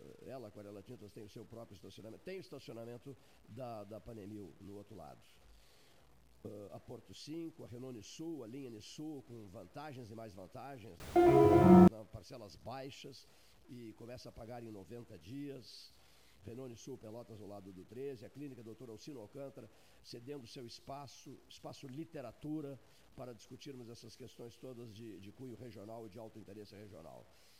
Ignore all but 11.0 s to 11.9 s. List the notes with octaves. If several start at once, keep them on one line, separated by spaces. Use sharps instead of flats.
F4
C#3 E4
G#1
F4
F#2
F4